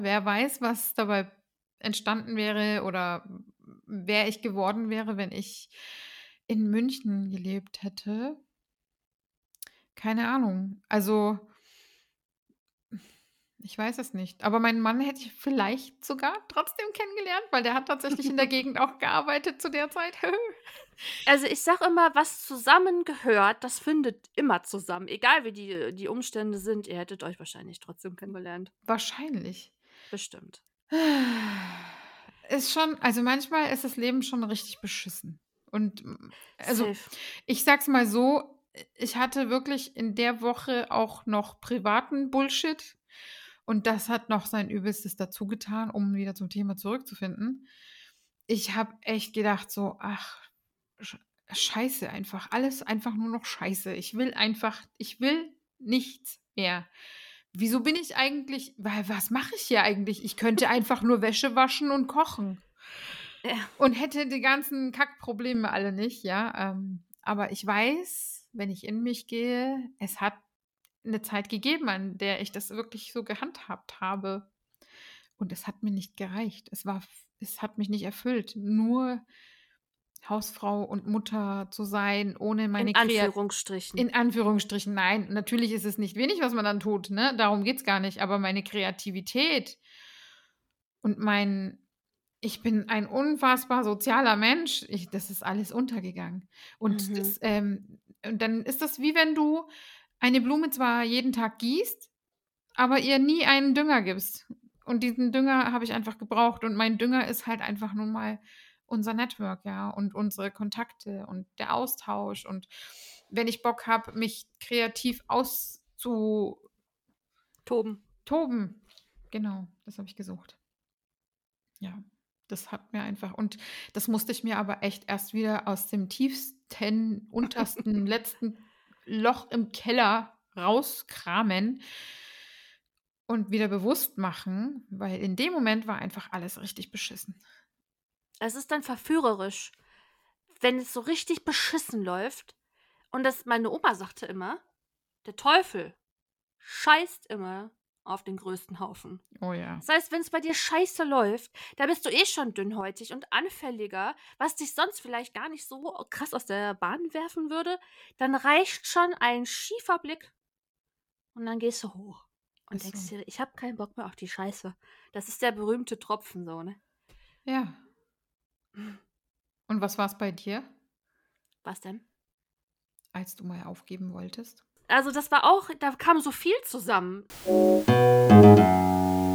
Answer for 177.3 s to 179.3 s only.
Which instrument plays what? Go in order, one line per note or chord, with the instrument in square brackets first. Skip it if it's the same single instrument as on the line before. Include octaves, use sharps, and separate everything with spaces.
[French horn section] G#3 D#4 F#4 C#5
[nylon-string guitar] B2
[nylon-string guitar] G#2 [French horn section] G#3 D#4 G#4
[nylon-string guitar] G#2
F#2